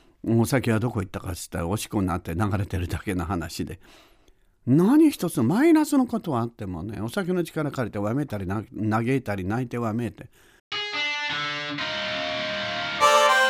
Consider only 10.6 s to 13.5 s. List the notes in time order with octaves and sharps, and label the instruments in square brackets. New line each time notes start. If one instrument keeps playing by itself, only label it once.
[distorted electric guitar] G#4
D4
D3
D#4 F4
[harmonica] A4 C5 D5 [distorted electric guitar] A#4 F5
[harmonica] C5 G5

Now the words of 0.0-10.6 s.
お酒はどこ行ったかっつったら、おしっこになって流れてるだけの話で。何一つマイナスのことはあってもね、お酒の力借りてわめたり、嘆いたり、泣いてわめいて、